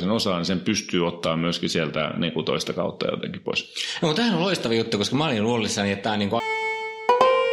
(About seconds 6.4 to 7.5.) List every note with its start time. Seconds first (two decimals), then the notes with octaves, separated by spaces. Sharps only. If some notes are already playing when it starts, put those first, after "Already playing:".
Already playing: A4
7.09 B4
7.21 A#4 C5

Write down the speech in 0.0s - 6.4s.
sen osaa, niin sen pystyy ottaa myöskin sieltä niin kuin toista kautta jotenkin pois. No, mutta tämähän on loistava juttu, koska mä olin luullissani, että tämä on niin kuin